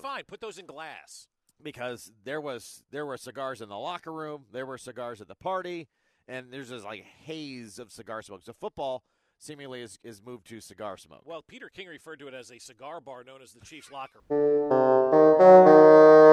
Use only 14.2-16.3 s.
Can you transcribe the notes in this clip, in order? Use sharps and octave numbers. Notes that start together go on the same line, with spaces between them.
D3
C3
D#3
F#3
D#3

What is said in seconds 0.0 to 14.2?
fine. Put those in glass. because there was there were cigars in the locker room, there were cigars at the party, and there's this like haze of cigar smoke. So football seemingly is, is moved to cigar smoke. Well, Peter King referred to it as a cigar bar known as the Chiefs locker